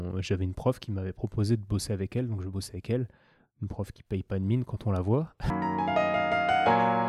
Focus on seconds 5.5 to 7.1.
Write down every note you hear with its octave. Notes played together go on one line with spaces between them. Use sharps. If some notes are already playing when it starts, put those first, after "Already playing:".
Already playing: F#2 D#3 F#3 A#3 B5
A#5
G#5
F5
D#5
F5
F5
F#5
A#2 F#3 A#3 G#5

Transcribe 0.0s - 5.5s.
j'avais une prof qui m'avait proposé de bosser avec elle, donc je bossais avec elle. Une prof qui paye pas de mine quand on la voit,